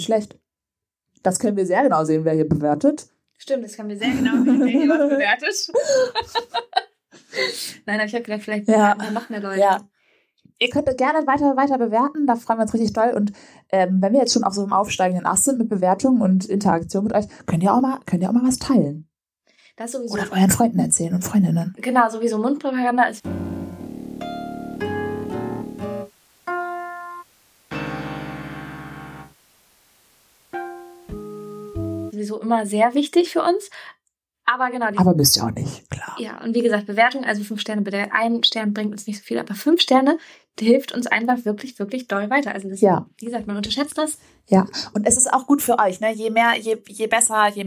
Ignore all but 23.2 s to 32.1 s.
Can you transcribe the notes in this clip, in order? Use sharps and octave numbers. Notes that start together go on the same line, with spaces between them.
A1 F#2 F3 D4
D1
D#5 F5
G2 D3 G#4
A#2 F#4 A4
A#2 G#3 D5
F4
C#2 D#3 C4 D4 E7
F4 G5
D#3 G#3 G#4
G2 E4